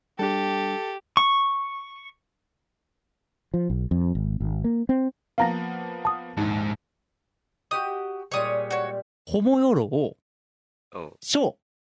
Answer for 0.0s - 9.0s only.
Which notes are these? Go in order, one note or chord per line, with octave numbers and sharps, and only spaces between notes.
G3 D4 G4 A4
C#6
F3
B1
F2
G#1
G#1
A#3
C4
F3 A#3 B3 F5 A#5 A#6
A5 D#6
A#1 D#2 G#2
F#4 G4 D#5 D#6
A#2 G3 G#3 C#5 D#6
F#4 C#5